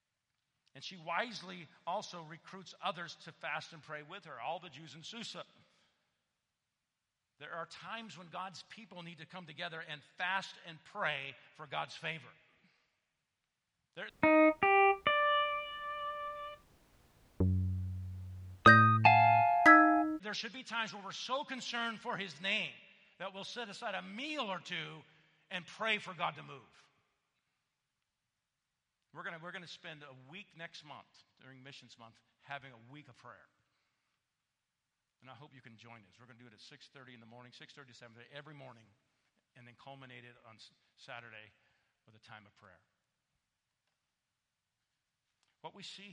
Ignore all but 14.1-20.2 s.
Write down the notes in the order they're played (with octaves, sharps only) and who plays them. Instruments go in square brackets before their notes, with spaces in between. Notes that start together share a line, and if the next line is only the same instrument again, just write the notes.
[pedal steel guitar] D#4
G4
D5
[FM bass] F#2
[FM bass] A2 [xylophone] D5 G6 A#6 [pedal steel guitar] D#6
[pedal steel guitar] F5 G#5 A5 [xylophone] F#5
[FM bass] D#4 [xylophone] E6 G#6 B6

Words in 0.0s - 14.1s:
And she wisely also recruits others to fast and pray with her, all the Jews in Susa. There are times when God's people need to come together and fast and pray for God's favor. There,